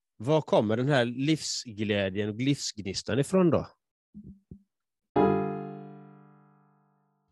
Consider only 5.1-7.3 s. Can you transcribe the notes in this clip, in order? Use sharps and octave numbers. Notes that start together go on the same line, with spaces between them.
D3 G3 F4 G#4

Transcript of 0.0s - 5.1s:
Var kommer den här livsglädjen och livsgnistan ifrån då?